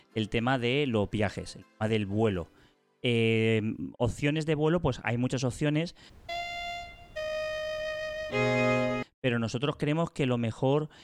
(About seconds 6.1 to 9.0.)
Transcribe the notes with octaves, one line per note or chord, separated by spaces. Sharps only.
F5
D#5
B2 G#4 C5 D#5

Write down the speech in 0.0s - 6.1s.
el tema de los viajes, el tema del vuelo. Eh, opciones de vuelo, pues hay muchas opciones,